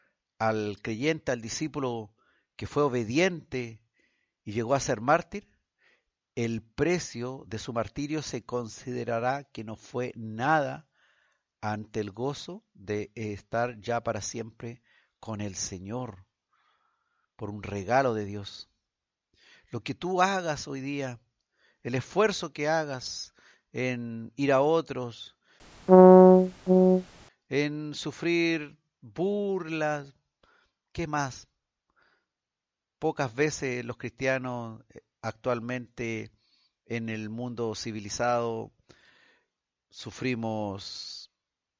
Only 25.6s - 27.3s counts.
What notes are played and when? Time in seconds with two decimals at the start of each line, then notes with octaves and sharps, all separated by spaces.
25.89 F#3
26.68 F#3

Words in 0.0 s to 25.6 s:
al creyente, al discípulo que fue obediente y llegó a ser mártir, el precio de su martirio se considerará que no fue nada ante el gozo de estar ya para siempre con el Señor, por un regalo de Dios. Lo que tú hagas hoy día, el esfuerzo que hagas en ir a otros,